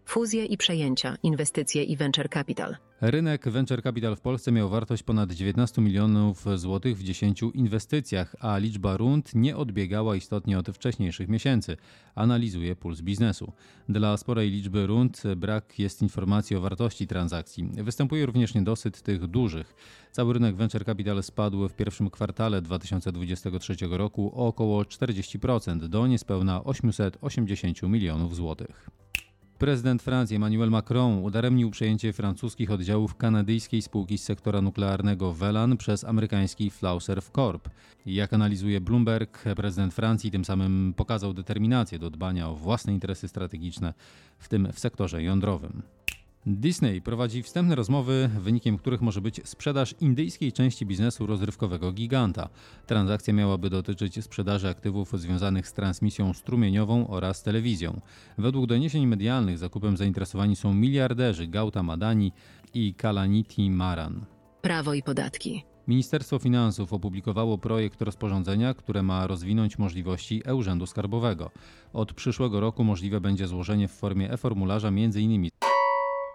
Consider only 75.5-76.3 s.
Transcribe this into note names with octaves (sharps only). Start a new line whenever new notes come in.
C#5 A#5 B5